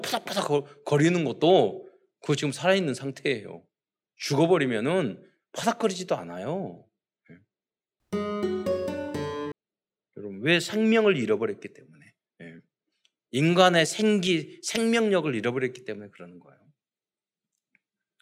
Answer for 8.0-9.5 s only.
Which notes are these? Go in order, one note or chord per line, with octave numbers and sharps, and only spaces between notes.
G#3
F#4
C#5
D4
D3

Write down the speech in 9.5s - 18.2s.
여러분, 왜 생명을 잃어버렸기 때문에. 예. 인간의 생기, 생명력을 잃어버렸기 때문에 그러는 거예요.